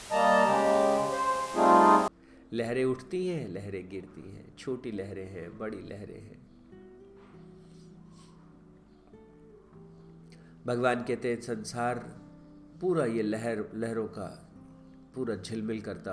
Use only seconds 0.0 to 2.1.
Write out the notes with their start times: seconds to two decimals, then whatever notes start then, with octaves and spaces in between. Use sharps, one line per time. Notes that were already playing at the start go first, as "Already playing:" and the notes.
0.12 G3 A#3 D#5 A5 A#5
0.46 C#3 G#3 G4
1.11 C5
1.55 G3 A3 C4 D#4 F4 G#4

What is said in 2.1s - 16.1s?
लहरें उठती हैं, लहरें गिरती हैं। छोटी लहरें हैं, बड़ी लहरें हैं। भगवान कहते हैं, संसार, पूरा ये लहर, लहरों का पूरा झिलमिल करता